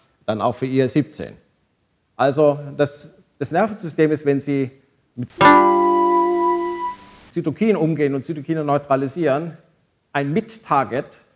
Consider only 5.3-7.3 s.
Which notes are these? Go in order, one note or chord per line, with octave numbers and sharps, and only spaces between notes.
G3 D4 F4 B5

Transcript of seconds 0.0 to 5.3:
dann auch für IL-17. Also das, das Nervensystem ist, wenn Sie mit